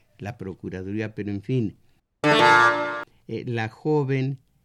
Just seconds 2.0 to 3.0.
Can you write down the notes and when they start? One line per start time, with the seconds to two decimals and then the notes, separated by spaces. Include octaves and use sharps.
2.24 D3
2.31 A3
2.39 A#2